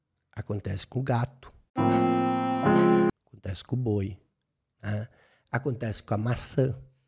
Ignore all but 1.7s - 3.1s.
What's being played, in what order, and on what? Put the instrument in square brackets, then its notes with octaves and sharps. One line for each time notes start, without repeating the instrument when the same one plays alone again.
[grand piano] A2 F3 A#3 [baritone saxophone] C4
[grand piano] C#3 F3 G#3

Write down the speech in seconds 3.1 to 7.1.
acontece com o boi, né? acontece com a maçã,